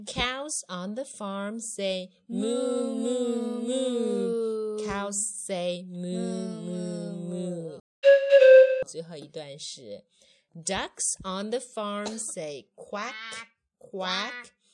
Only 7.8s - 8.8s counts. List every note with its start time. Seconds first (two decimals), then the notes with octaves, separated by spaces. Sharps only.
8.04 C#5
8.31 C#5
8.40 C5